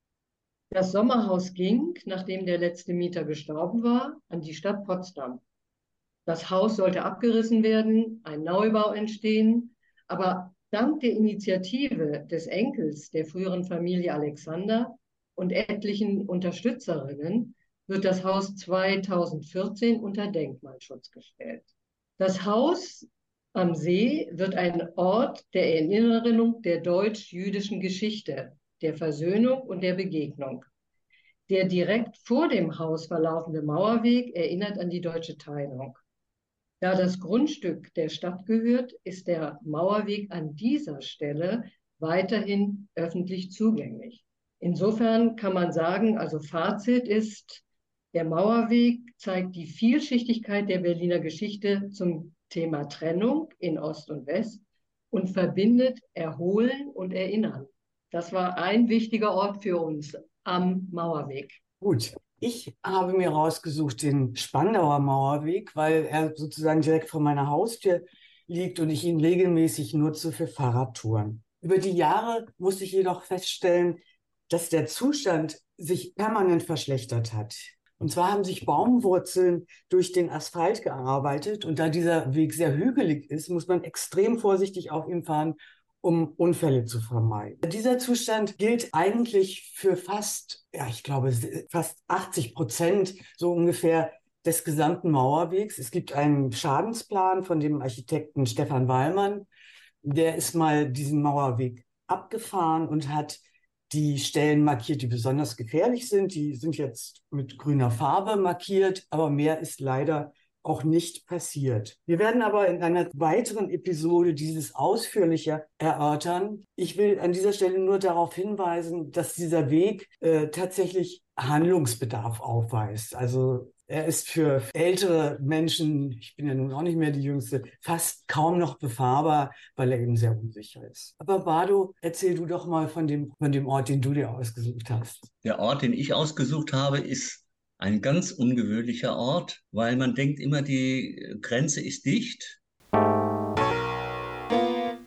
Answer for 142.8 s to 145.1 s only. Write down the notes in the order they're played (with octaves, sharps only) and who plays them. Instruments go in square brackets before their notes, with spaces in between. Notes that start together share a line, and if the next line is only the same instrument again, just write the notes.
[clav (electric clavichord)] G#2 A3 G4
[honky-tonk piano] B1 [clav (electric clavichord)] A4 C#5
[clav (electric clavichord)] A#4
[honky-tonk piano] A#3 B3 F4